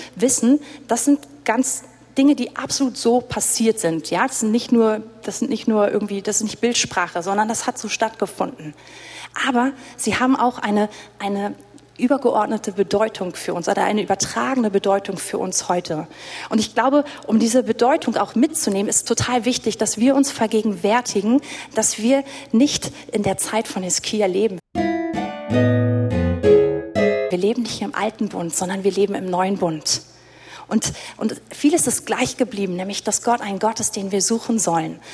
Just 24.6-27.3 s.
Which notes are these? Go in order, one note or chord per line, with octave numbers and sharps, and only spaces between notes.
E4 F4
A3 D4 E5 F#5
A2 B3 D#5
F2 F3 B3
D2 B2 E4 G#4 C#5
G#4 C5 D5 E5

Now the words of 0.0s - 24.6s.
wissen, das sind ganz Dinge, die absolut so passiert sind. Ja, das sind nicht nur, das sind nicht nur irgendwie, das ist nicht Bildsprache, sondern das hat so stattgefunden. Aber sie haben auch eine, eine übergeordnete Bedeutung für uns oder eine übertragene Bedeutung für uns heute. Und ich glaube, um diese Bedeutung auch mitzunehmen, ist total wichtig, dass wir uns vergegenwärtigen, dass wir nicht in der Zeit von Hiskia leben.